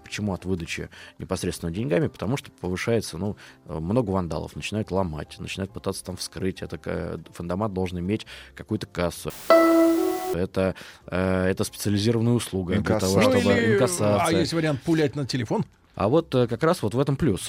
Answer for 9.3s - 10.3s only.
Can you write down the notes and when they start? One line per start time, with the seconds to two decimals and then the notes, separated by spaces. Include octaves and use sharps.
9.50 E4 E5
9.97 F#4